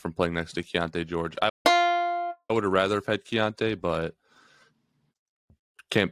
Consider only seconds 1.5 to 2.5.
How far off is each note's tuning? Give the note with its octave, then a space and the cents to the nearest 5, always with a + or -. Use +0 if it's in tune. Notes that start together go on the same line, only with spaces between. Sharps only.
F4 -5